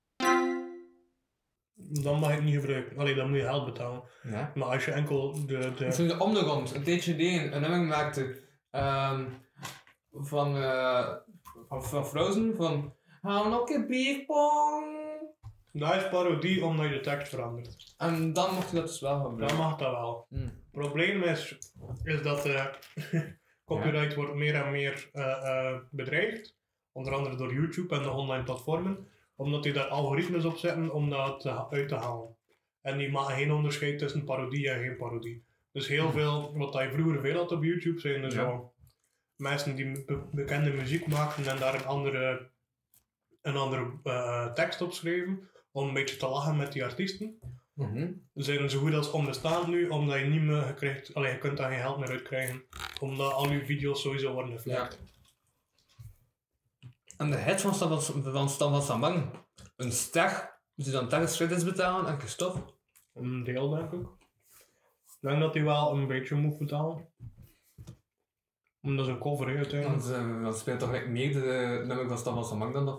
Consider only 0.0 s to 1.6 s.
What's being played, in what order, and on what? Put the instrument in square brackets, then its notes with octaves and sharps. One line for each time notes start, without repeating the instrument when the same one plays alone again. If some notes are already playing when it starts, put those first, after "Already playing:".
[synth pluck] C4 F4 B6